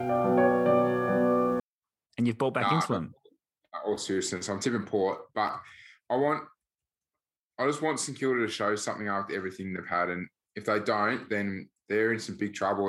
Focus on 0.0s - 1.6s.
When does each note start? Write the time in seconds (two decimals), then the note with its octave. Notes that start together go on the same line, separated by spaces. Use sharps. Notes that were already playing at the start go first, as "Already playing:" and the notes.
Already playing: B2 F5 G5
0.09 D5
0.24 F#3 B3
0.38 C#5
0.66 B2 D5
1.07 F#3 B3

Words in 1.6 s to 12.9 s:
And you've bought back nah, into them. All seriousness, I'm tipping Port, but I want I just want St Kilda to show something after everything they've had, and if they don't, then they're in some big trouble.